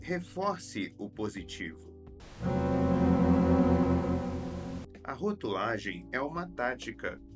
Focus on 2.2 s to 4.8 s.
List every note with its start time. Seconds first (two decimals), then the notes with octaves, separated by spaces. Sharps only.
2.41 F1 E2 F3 F#3 B3 C4